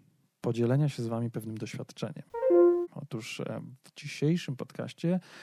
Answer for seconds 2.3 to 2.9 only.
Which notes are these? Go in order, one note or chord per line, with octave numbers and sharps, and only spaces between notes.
A#4
C5
F4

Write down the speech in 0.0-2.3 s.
podzielenia się z Wami pewnym doświadczeniem.